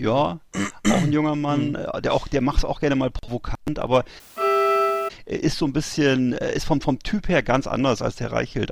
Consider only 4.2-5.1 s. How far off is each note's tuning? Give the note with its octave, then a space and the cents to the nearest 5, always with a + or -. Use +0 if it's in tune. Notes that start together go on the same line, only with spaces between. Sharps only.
G4 +25 E5 +0